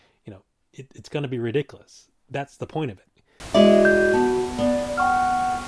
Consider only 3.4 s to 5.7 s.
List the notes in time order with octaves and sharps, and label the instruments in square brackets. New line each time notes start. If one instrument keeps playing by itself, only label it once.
[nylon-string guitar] G#3 E4 D5 [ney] F#4 [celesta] E5
[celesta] G6
[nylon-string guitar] B3 [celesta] A5
[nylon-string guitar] B3 [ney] D5
[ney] F#5 [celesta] G5 C#6 F6